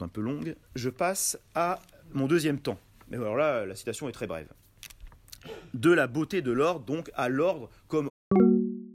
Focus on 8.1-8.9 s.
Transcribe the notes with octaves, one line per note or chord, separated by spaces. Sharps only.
G3 A#3 F#4